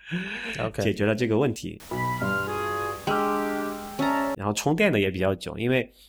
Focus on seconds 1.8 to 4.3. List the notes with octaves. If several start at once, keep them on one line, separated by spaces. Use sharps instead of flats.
B1 B5
G2 E3 C6 F6
F4 F#4 G#4
G#3 D4 G4 G5 E6 F6
C#4 D5 E5 A5 A#5